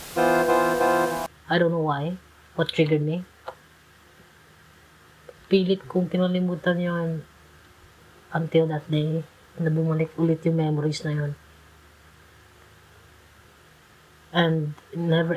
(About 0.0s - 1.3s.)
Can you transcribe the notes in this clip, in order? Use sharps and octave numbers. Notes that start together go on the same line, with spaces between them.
E3 B3 F4 C5
E3 B3 F4 C5
E3 B3 F4 C5
E3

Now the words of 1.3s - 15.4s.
I don't know why. What triggered me. Pilit kong kinalimutan yon until that day na bumalik ulit yung memories na yon. And never